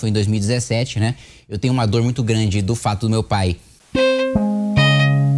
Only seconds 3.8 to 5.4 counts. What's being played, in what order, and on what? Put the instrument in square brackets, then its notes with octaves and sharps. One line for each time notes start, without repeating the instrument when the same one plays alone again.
[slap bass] C4 [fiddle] C5
[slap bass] G#3
[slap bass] C#3 [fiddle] D#5